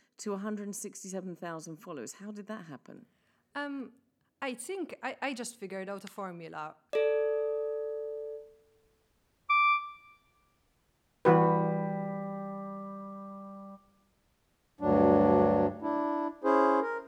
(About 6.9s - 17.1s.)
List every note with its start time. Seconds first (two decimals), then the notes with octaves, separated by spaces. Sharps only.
6.93 A4 D5
9.50 D6
11.25 E3 G3 F#4 B4
14.81 D2 G2 F#3 D4
15.82 D4 E4
16.44 C#4 E4 G#4 C5
16.82 A#4